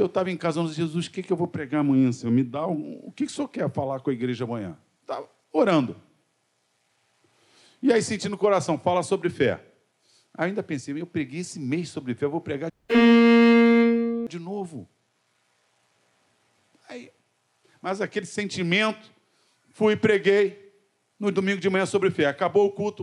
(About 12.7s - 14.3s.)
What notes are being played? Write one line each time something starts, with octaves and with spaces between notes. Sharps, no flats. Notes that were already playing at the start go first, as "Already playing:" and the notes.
A#3